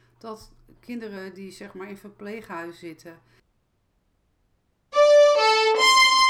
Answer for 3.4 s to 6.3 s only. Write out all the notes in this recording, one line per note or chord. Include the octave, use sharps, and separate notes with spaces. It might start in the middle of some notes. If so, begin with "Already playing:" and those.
D5
A4
C6